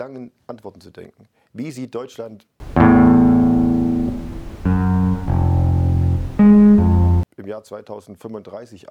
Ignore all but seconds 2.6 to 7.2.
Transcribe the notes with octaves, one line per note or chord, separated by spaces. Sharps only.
E2 A2
F#2
F1
G#3
F2